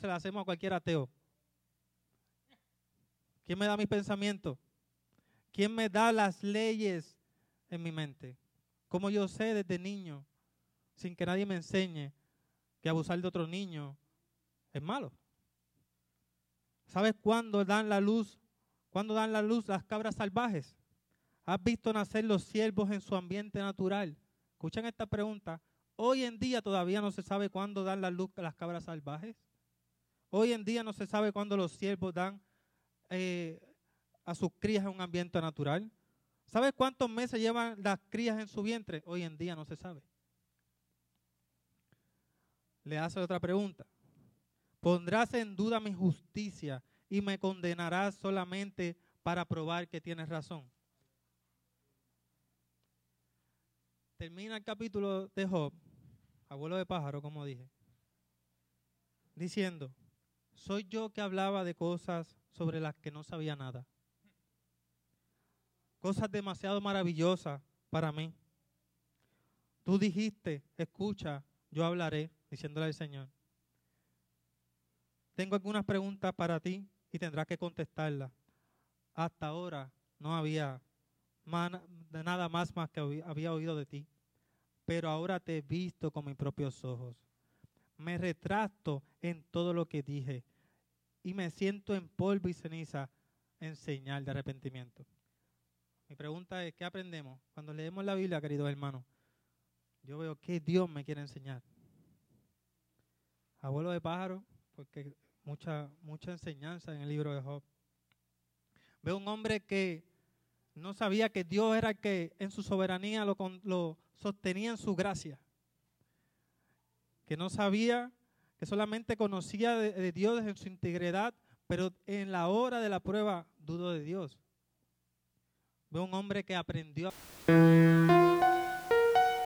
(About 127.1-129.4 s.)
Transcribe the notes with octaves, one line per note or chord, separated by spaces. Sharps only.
E3
F4
F#5
A#4
F#5